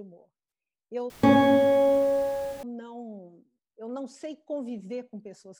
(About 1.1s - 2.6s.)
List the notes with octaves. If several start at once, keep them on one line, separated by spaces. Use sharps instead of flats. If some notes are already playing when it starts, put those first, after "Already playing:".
C#4